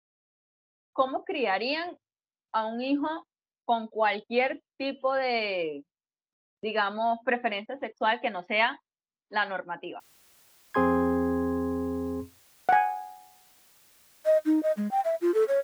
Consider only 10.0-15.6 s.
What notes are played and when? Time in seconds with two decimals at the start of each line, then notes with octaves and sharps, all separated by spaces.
10.74 F2 C4 G#4 C6 G#6
12.69 F#5 G#5
14.26 D#5
14.46 D#4
14.63 D#5
14.77 G#3
14.91 G5
15.05 E5
15.21 F4
15.34 A4
15.48 C#5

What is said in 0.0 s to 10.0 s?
¿cómo criarían a un hijo con cualquier tipo de, digamos, preferencia sexual que no sea la normativa?